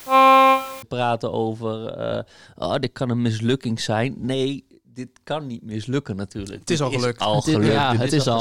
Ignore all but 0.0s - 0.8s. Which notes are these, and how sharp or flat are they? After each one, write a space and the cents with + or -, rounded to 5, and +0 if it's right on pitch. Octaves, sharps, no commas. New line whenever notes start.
C4 +25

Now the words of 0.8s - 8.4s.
praten over. eh, oh, dit kan een mislukking zijn. Nee, dit kan niet mislukken natuurlijk. Het is al gelukt. al Het is- gelukt. ja, Dit het is, is al al.